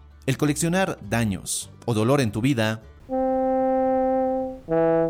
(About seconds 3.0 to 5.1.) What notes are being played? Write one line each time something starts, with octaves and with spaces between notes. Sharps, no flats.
C4
E3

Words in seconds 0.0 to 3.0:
el coleccionar daños o dolor en tu vida